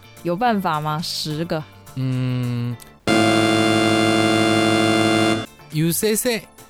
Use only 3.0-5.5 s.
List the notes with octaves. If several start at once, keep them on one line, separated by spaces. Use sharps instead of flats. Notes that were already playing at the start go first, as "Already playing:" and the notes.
G#1 A2 F5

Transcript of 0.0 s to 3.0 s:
有办法吗？十个。嗯